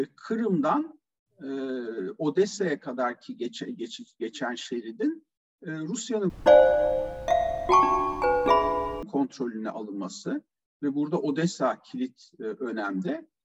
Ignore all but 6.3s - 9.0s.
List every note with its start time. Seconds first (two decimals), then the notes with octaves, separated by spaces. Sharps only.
6.46 D#4 C5 D5 F5 G#5
7.28 E5 F5
7.69 F#4 G5 A5 C#6
7.83 D4
8.22 B4 G#5
8.46 D4 G#4 E5 B5